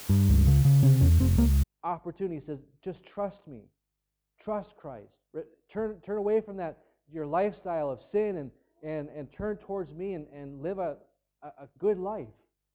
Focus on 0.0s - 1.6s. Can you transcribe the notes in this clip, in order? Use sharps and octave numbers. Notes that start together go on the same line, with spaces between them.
G2
C#2
C#3
C#3
C3 C#4
E2 C#4
F1 C4
C#2 A#3